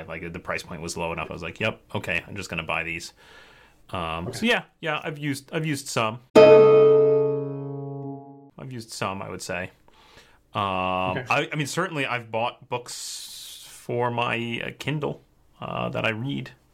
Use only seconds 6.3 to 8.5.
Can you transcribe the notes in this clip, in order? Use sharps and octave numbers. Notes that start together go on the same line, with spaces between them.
C#3 A4 D#5